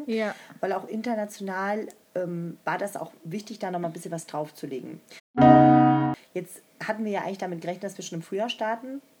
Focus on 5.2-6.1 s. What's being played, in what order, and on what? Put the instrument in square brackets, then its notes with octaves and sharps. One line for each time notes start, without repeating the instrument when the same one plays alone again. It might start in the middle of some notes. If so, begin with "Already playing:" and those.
[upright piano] C#3 D#4 [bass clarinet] B3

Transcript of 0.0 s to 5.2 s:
Ja. Weil auch international ähm, war das auch wichtig, da noch mal ein bisschen was draufzulegen.